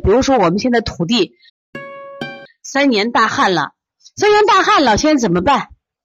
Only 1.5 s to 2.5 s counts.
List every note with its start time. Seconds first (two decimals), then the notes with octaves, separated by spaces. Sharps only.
1.75 C#5
2.21 G5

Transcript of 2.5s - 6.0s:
三年大旱了，三年大旱了，现在怎么办？